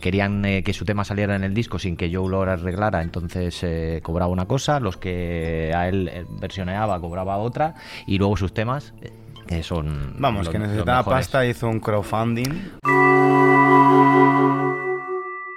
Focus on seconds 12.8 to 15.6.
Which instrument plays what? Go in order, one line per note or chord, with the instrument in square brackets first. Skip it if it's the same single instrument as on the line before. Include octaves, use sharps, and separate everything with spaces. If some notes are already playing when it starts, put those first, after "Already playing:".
[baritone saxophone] C#3 [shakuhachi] F#4 [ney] B5 [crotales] D6 B6